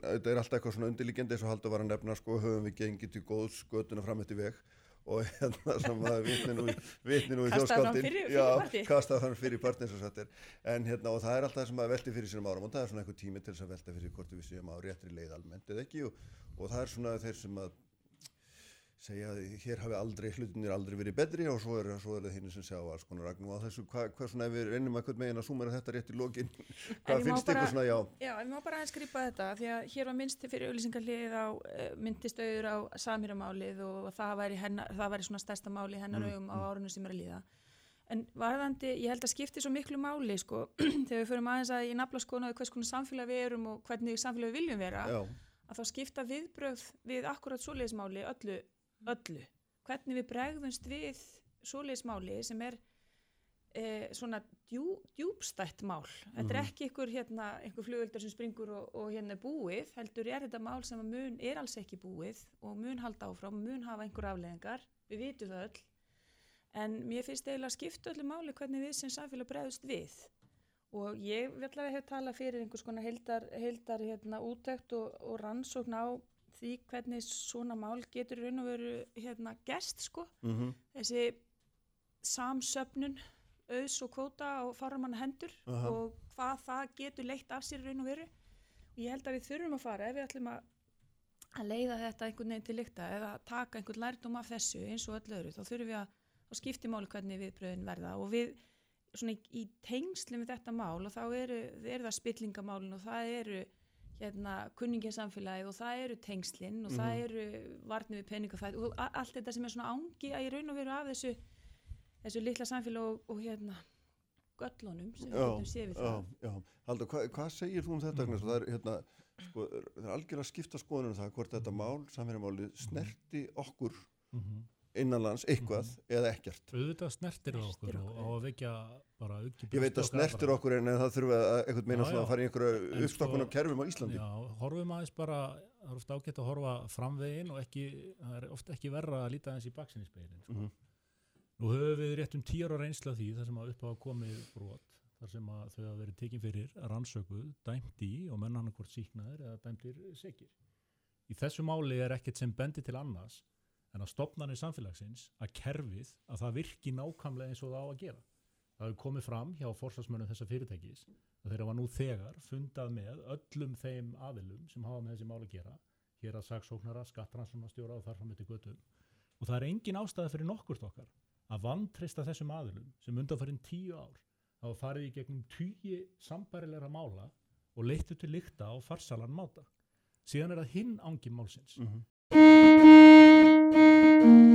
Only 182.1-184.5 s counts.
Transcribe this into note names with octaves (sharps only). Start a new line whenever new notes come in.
D#4
D#4
D#4
A#3